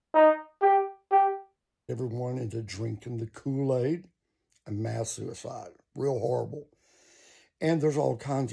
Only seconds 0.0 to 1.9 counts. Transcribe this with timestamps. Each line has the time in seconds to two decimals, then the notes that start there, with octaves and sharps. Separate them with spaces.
0.14 D#4
0.62 G4
1.12 G4